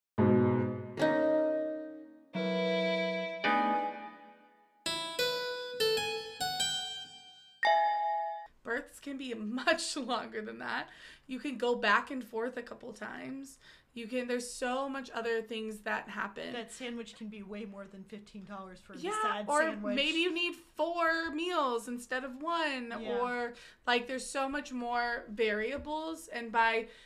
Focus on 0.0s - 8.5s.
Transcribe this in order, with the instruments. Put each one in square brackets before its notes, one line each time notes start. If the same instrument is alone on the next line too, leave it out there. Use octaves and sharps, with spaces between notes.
[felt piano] G#2 B2
[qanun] A#3 C#4 D#4
[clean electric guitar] F#3 A#4 B4 [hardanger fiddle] E4
[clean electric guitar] A3 D4 G#4 [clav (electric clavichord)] B3 D#4 D5 [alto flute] G#5
[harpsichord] E4
B4
A4
G#5
F#5
G5
[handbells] E5 G#5 A#6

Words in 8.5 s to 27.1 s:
Births can be much longer than that. You can go back and forth a couple times. You can, there's so much other things that happen. That sandwich can be way more than $15 for the yeah, sad or sandwich. maybe you need four meals instead of one, Yeah. or like there's so much more variables, and by